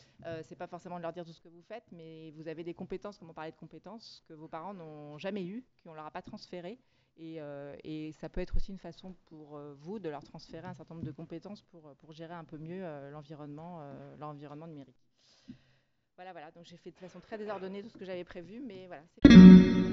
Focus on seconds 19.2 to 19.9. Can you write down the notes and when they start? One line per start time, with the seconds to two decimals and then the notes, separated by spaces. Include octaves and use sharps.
19.25 C#4
19.30 A#3
19.35 F#3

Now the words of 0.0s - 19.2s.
Euh, c'est pas forcément de leur dire tout ce que vous faites, mais vous avez des compétences, comme on parlait de compétences, que vos parents n'ont jamais eues, qu'on leur a pas transférées. Et, euh, ça peut être aussi une façon pour euh, vous de leur transférer un certain nombre de compétences pour, euh, gérer un peu mieux euh, l'environnement euh, l'environnement numérique. Voilà, voilà. Donc j'ai fait de façon très désordonnée tout ce que j'avais prévu, mais voilà, c'est